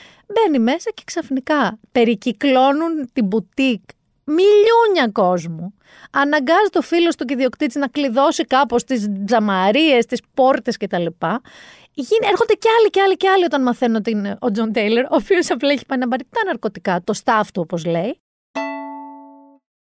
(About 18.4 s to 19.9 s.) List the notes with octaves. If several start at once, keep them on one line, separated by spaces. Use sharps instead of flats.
C#4 E5 A5